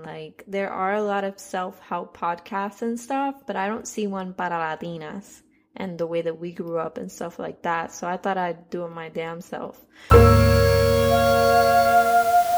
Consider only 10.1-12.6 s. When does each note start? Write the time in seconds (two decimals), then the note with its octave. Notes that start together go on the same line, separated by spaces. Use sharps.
10.11 D2 G#2 A#3 C#5 E6
11.11 F5